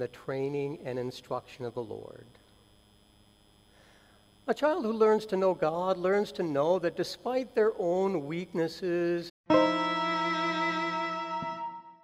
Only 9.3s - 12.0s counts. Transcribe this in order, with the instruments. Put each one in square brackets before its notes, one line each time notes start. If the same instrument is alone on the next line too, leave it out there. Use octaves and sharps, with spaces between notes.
[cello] F3 E4 [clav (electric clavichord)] D#4 C5 [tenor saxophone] E5 [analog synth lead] A#5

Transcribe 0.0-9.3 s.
the training and instruction of the Lord. A child who learns to know God learns to know that despite their own weaknesses